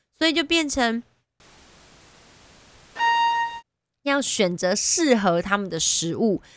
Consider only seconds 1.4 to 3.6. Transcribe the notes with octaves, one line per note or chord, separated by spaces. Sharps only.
A#5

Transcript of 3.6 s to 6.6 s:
要选择适合他们的食物。